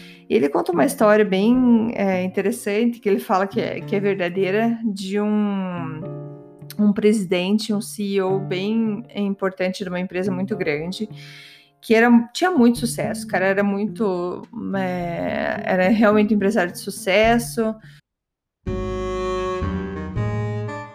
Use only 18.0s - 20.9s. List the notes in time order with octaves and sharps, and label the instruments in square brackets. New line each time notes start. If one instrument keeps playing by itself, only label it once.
[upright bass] G#1 [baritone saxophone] F#3
[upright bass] E2 F#3 [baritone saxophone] G2
[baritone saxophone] D#3
[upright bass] A2 [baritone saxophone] G#3
[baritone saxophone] D4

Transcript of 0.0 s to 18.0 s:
Ele conta uma história bem é, interessante, que ele fala que é, que é verdadeira, de um, um presidente, um CEO bem importante de uma empresa muito grande, que era, tinha muito sucesso, cara era muito. É, era realmente um empresário de sucesso,